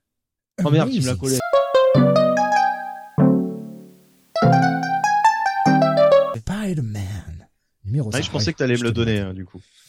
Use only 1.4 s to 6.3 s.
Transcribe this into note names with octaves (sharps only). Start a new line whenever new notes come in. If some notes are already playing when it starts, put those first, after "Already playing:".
Already playing: E5 F5
C#5
C5
C#3 F#3 B3 D5
D#5
G#5
G#5
G5
D3 F#3 A3 C4
E5
C3 E3 A3 C4 F5
G5
F#5
G5
G#5
A5
G5
D#3 G3 C4 G5
E5
D5
C#5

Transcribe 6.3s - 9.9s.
Spider-Man. Numéro ah, je pensais que t'allais me le donner, hein, du coup.